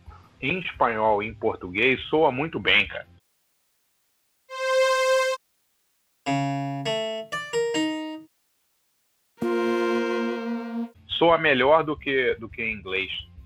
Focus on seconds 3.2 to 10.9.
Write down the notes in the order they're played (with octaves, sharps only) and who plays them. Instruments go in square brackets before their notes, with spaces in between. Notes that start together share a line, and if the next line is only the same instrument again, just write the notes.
[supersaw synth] C5
[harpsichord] C#3
A3
D5
A#4
D#4
[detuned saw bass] A#3 [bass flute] F4 [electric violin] A#4 C5